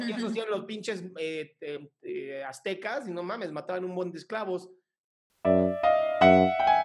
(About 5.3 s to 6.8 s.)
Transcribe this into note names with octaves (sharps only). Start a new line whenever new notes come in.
F#2 D5 E5
D#5 F5
F#2 E5 F#5
G5
G#5